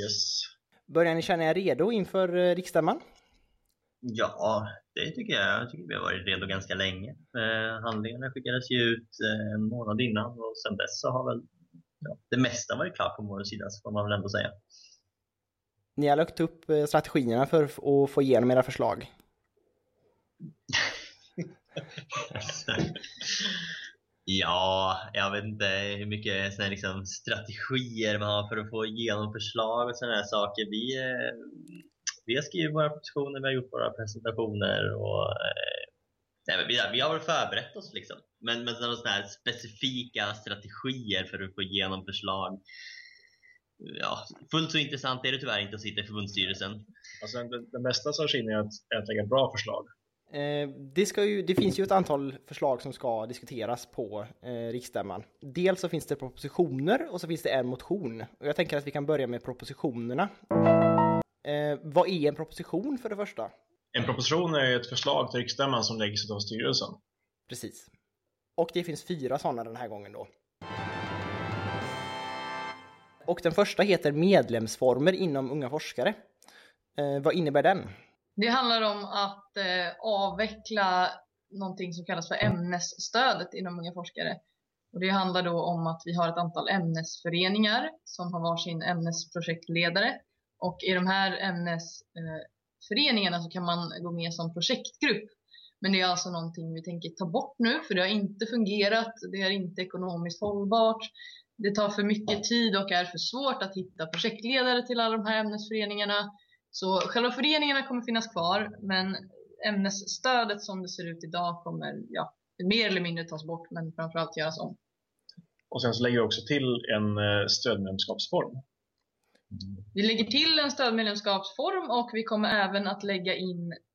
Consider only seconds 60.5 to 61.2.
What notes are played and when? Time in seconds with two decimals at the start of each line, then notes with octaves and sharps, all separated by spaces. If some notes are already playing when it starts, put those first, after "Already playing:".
60.51 A2 E3 D5
60.66 E5
60.82 E5
60.98 A#5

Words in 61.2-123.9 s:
Eh, vad är en proposition för det första? En proposition är ett förslag till riksstämman som läggs av styrelsen. Precis. Och det finns fyra sådana den här gången då. Och den första heter medlemsformer inom Unga forskare. Eh, vad innebär den? Det handlar om att eh, avveckla någonting som kallas för ämnesstödet inom Unga forskare. Och det handlar då om att vi har ett antal ämnesföreningar som har varsin ämnesprojektledare. Och i de här ämnesföreningarna eh, så kan man gå med som projektgrupp. Men det är alltså någonting vi tänker ta bort nu för det har inte fungerat, det är inte ekonomiskt hållbart. Det tar för mycket tid och är för svårt att hitta projektledare till alla de här ämnesföreningarna. Så själva föreningarna kommer finnas kvar, men ämnesstödet som det ser ut idag kommer ja, mer eller mindre tas bort, men framförallt göras om. Och sen så lägger vi också till en eh, stödmedlemskapsform. Vi lägger till en stödmedlemskapsform och vi kommer även att lägga in